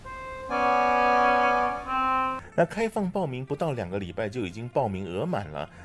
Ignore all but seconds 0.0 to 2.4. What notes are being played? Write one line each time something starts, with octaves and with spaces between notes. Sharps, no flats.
C5
B3 C#4 D5 G#5
C4